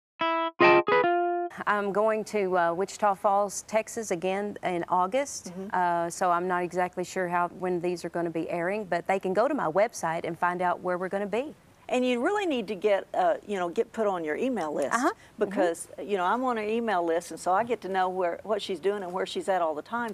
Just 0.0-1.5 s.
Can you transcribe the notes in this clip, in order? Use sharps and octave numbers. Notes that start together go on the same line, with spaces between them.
E4
F4 G#4 D#5 F5 G5 A5
G#4 B4
F4